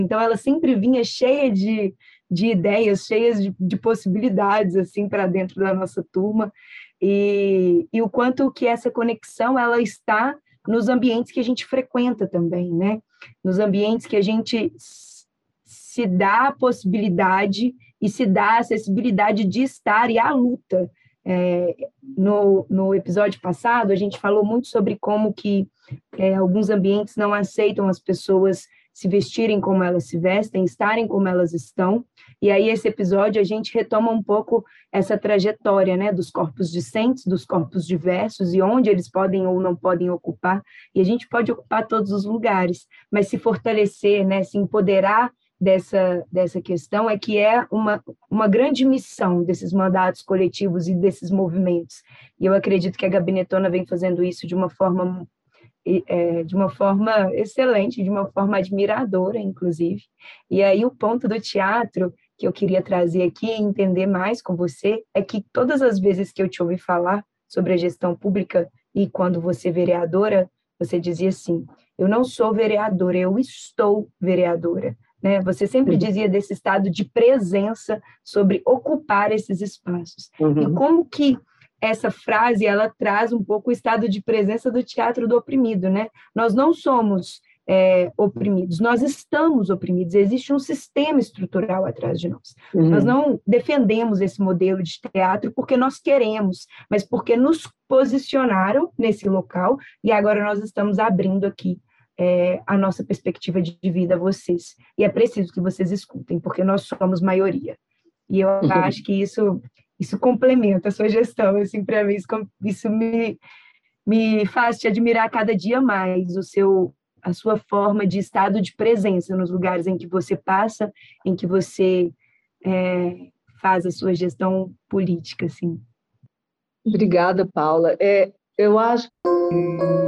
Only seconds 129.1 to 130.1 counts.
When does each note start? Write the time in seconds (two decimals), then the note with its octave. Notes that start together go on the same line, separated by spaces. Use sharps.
129.25 F4 C5
129.51 E3
129.79 E4 C#5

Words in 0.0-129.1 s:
então ela sempre vinha cheia de, de ideias, cheias de, de possibilidades, assim, para dentro da nossa turma, e, e o quanto que essa conexão, ela está nos ambientes que a gente frequenta também, né? Nos ambientes que a gente se dá a possibilidade e se dá a acessibilidade de estar e a luta. É, no, no episódio passado, a gente falou muito sobre como que é, alguns ambientes não aceitam as pessoas se vestirem como elas se vestem, estarem como elas estão. E aí, esse episódio, a gente retoma um pouco essa trajetória né, dos corpos discentes, dos corpos diversos e onde eles podem ou não podem ocupar. E a gente pode ocupar todos os lugares, mas se fortalecer, né, se empoderar dessa, dessa questão é que é uma, uma grande missão desses mandatos coletivos e desses movimentos. E eu acredito que a Gabinetona vem fazendo isso de uma forma é, de uma forma excelente, de uma forma admiradora, inclusive. E aí o ponto do teatro que eu queria trazer aqui e entender mais com você é que todas as vezes que eu te ouvi falar sobre a gestão pública e quando você é vereadora, você dizia assim: eu não sou vereadora, eu estou vereadora. Né? Você sempre uhum. dizia desse estado de presença sobre ocupar esses espaços. Uhum. E como que essa frase ela traz um pouco o estado de presença do teatro do oprimido, né? Nós não somos é, oprimidos, nós estamos oprimidos, existe um sistema estrutural atrás de nós. Uhum. Nós não defendemos esse modelo de teatro porque nós queremos, mas porque nos posicionaram nesse local e agora nós estamos abrindo aqui é, a nossa perspectiva de vida a vocês. E é preciso que vocês escutem, porque nós somos maioria. E eu uhum. acho que isso isso complementa a sua gestão, assim, para mim, isso, isso me, me faz te admirar cada dia mais, o seu, a sua forma de estado de presença nos lugares em que você passa, em que você é, faz a sua gestão política, assim. Obrigada, Paula. É, eu acho